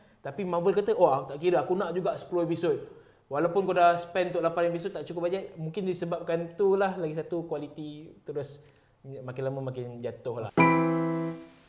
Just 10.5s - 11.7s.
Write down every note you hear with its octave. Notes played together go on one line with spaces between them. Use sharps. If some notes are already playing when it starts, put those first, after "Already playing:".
E3 C4 B5 D7